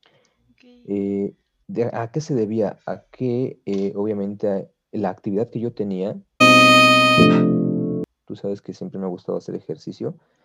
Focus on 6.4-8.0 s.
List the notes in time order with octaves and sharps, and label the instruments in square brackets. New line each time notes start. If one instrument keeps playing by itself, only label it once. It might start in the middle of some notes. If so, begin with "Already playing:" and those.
Already playing: [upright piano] B2 G3 C4 D#4 [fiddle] D#5
[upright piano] C3 F3 A3 D4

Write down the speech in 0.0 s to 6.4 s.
Eh, ¿A qué se debía? A que eh, obviamente la actividad que yo tenía,